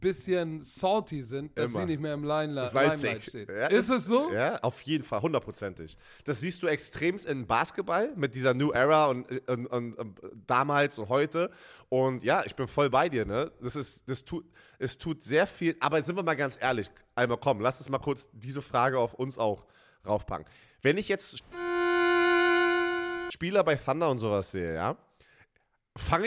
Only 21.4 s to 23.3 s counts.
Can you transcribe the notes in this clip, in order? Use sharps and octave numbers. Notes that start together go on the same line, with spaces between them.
F4 F#5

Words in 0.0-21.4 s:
bisschen salty sind, dass Immer. sie nicht mehr im Line Limelight stehen. Ja, ist es so? Ja, auf jeden Fall, hundertprozentig. Das siehst du extremst in Basketball mit dieser New Era und, und, und, und, damals und heute. Und ja, ich bin voll bei dir. Ne? Das ist, das tut, es tut sehr viel. Aber jetzt sind wir mal ganz ehrlich. Einmal komm, lass uns mal kurz diese Frage auf uns auch raufpacken. Wenn ich jetzt